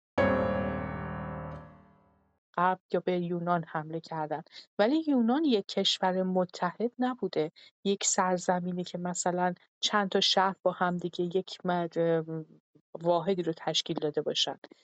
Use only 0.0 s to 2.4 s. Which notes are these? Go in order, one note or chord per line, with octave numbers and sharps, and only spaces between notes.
D#1 G#1 G2 C4 C#5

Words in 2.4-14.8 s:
غرب یا به یونان حمله کردند ولی یونان یک کشور متحد نبوده. یک سرزمینی که مثلا چند تا شهر با همدیگه یک واحدی رو تشکیل داده باشند